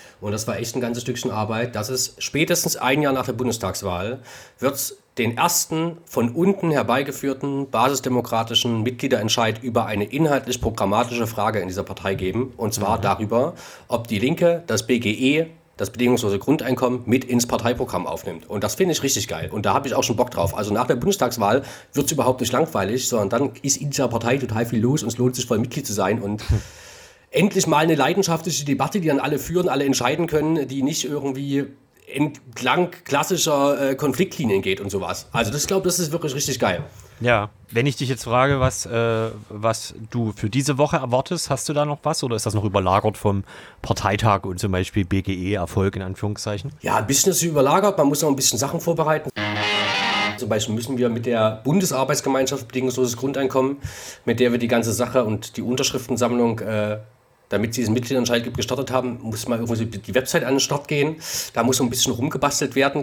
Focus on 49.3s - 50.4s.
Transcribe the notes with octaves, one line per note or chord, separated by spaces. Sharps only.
G#2
G#2
G#3 G#4
G3
A#4
G3 B4
A#3 A#4
G#2 G#3 G#4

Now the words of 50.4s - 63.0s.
Zum Beispiel müssen wir mit der Bundesarbeitsgemeinschaft bedingungsloses Grundeinkommen, mit der wir die ganze Sache und die Unterschriftensammlung äh, damit sie diesen Mitgliederentscheid gestartet haben, muss mal irgendwie die Website an den Start gehen. Da muss so ein bisschen rumgebastelt werden.